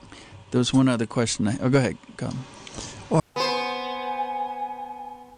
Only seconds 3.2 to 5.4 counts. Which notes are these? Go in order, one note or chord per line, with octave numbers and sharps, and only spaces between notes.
B3 C5 G#5